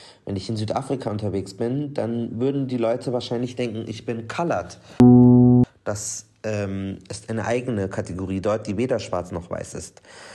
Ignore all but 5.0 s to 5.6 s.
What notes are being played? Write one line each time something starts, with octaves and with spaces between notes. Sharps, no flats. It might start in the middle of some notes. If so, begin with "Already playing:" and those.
Already playing: B2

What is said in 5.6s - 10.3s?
Das ähm, ist eine eigene Kategorie dort, die weder schwarz noch weiß ist